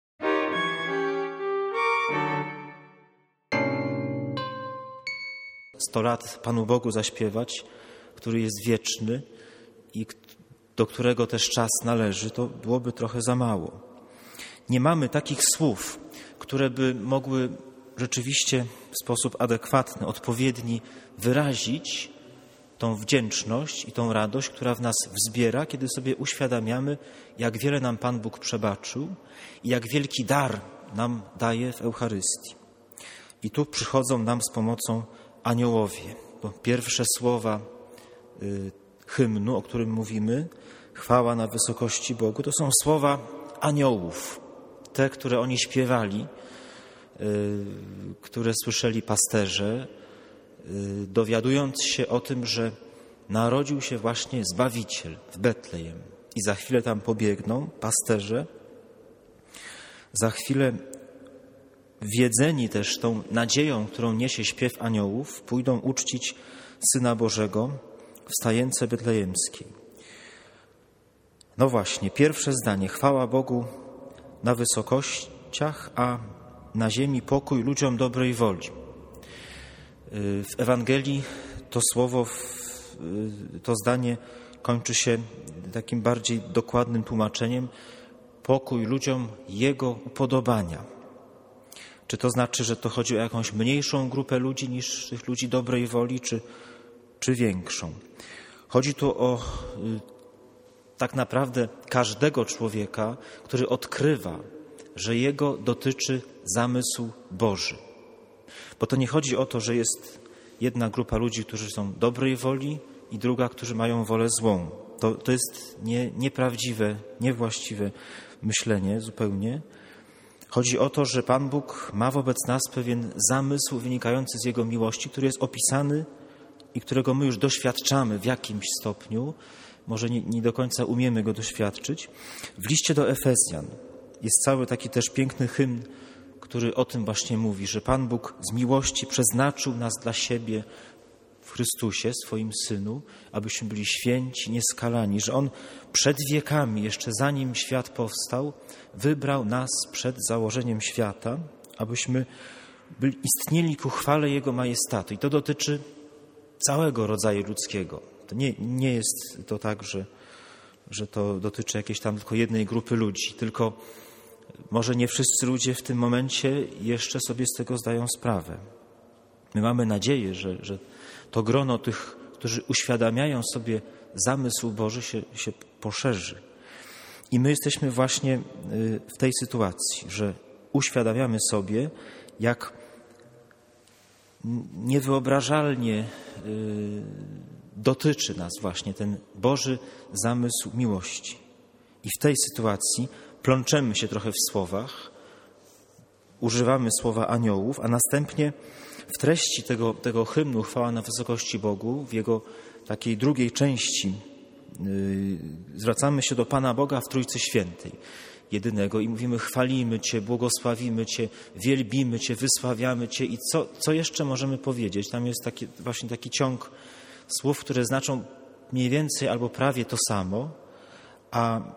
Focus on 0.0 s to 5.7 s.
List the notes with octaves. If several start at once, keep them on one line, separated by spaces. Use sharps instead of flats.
D#4 F4 G4 A#4 C#5
E3 C#6 G#6
C#4 G4
G4
A#4 C#6 D6
D3 F#3 D#4 A4
A2 C3 C#4 D4 A#4 C7
C5
C#7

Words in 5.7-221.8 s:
100 lat Panu Bogu zaśpiewać, który jest wieczny i do którego też czas należy, to byłoby trochę za mało. Nie mamy takich słów, które by mogły rzeczywiście w sposób adekwatny, odpowiedni wyrazić tą wdzięczność i tą radość, która w nas wzbiera, kiedy sobie uświadamiamy, jak wiele nam Pan Bóg przebaczył i jak wielki dar nam daje w Eucharystii. I tu przychodzą nam z pomocą aniołowie, bo pierwsze słowa y, hymnu, o którym mówimy, chwała na wysokości Bogu, to są słowa aniołów, te, które oni śpiewali, y, które słyszeli pasterze, Y, dowiadując się o tym, że narodził się właśnie Zbawiciel w Betlejem. I za chwilę tam pobiegną pasterze. Za chwilę wiedzeni też tą nadzieją, którą niesie śpiew aniołów, pójdą uczcić Syna Bożego w stajence betlejemskiej. No właśnie, pierwsze zdanie. Chwała Bogu na wysokościach, a na ziemi pokój ludziom dobrej woli. W Ewangelii to słowo, to zdanie kończy się takim bardziej dokładnym tłumaczeniem pokój ludziom Jego upodobania. Czy to znaczy, że to chodzi o jakąś mniejszą grupę ludzi niż tych ludzi dobrej woli, czy, czy większą? Chodzi tu o y, tak naprawdę każdego człowieka, który odkrywa, że jego dotyczy zamysł Boży. Bo to nie chodzi o to, że jest jedna grupa ludzi, którzy są dobrej woli i druga, którzy mają wolę złą. To, to jest nie, nieprawdziwe, niewłaściwe myślenie zupełnie. Chodzi o to, że Pan Bóg ma wobec nas pewien zamysł wynikający z Jego miłości, który jest opisany i którego my już doświadczamy w jakimś stopniu, może nie, nie do końca umiemy go doświadczyć. W liście do Efezjan jest cały taki też piękny hymn, który o tym właśnie mówi, że Pan Bóg z miłości przeznaczył nas dla siebie w Chrystusie, swoim Synu, abyśmy byli święci, nieskalani, że On przed wiekami, jeszcze zanim świat powstał, wybrał nas przed założeniem świata, abyśmy istnieli ku chwale Jego majestatu. I to dotyczy całego rodzaju ludzkiego. Nie, nie jest to tak, że, że to dotyczy jakiejś tam tylko jednej grupy ludzi, tylko może nie wszyscy ludzie w tym momencie jeszcze sobie z tego zdają sprawę. My mamy nadzieję, że, że to grono tych, którzy uświadamiają sobie zamysł Boży, się, się poszerzy. I my jesteśmy właśnie y, w tej sytuacji, że uświadamiamy sobie, jak niewyobrażalnie y, dotyczy nas właśnie ten Boży zamysł miłości. I w tej sytuacji plączemy się trochę w słowach, używamy słowa aniołów, a następnie w treści tego, tego hymnu Chwała na wysokości Bogu, w jego takiej drugiej części, yy, zwracamy się do Pana Boga w Trójcy Świętej, jedynego i mówimy chwalimy Cię, błogosławimy Cię, wielbimy Cię, wysławiamy Cię i co, co jeszcze możemy powiedzieć? Tam jest taki, właśnie taki ciąg słów, które znaczą mniej więcej albo prawie to samo, a